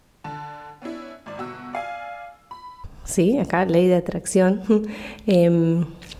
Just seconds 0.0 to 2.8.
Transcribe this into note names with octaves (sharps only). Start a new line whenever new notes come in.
D3 A5
B3 C#4 D4 E4
G#1 D5
G1 B2 F#4 E6
D5 F5 G#5
B5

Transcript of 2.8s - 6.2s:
¿sí? Acá ley de atracción, em,